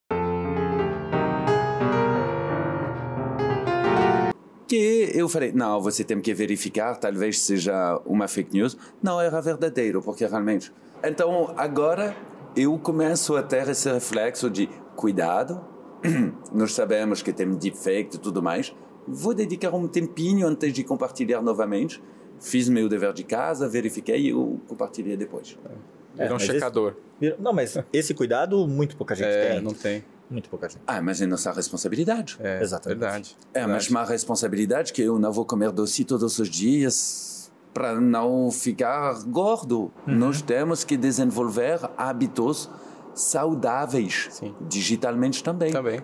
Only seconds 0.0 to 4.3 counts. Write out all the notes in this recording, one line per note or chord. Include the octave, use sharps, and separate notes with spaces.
F2 A4
C#3 F3
G#4
G#4
D2 G4
C3 D#3 F#3 G4
C2 G#4
B2 G3
A#4
G1
G2 E3
E1
D2 C3
G#4
C2 G4
F4
A#2 F#3 A3 G4
F#4
G4